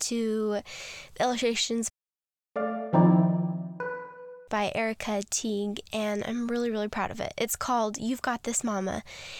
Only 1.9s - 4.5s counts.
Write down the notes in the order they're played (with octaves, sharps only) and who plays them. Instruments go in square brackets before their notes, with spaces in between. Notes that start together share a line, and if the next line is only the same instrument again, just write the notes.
[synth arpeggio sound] A3 D5 F5
D#3 F3 C4 D#4 E4 D5
B4